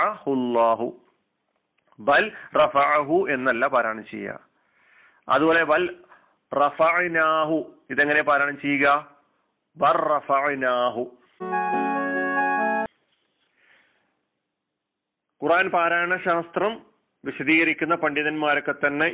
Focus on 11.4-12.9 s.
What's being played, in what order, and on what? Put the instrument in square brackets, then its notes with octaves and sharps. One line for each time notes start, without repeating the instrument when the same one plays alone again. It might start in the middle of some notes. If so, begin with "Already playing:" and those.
Already playing: [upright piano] F#3 A3 [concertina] F#4
[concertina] G#5
[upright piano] A3 C#4 [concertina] F#4
[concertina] C#5
F#4
G#5
A3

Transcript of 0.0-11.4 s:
റഫഅഹു എന്നല്ല പാരായണം ചെയ്യുക. അതുപോലെ ബൽ റഫഅനാഹു ഇതെങ്ങനെ പാരായണം ചെയ്യുക?